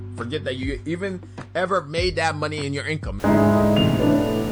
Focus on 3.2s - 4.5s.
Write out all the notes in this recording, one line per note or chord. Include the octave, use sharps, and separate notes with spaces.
G#2 D3 G#3 D#4 E4
A1 C3 E3 F7
A2 B3 D4